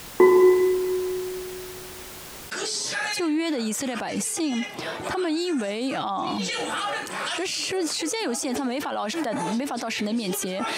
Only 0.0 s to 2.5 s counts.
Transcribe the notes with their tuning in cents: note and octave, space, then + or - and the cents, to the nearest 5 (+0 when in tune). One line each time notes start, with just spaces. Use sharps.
F#4 -10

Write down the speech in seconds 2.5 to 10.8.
旧约的以色列百姓，他们因为啊，这时时间有限，他没法老实在，没法到神的面前。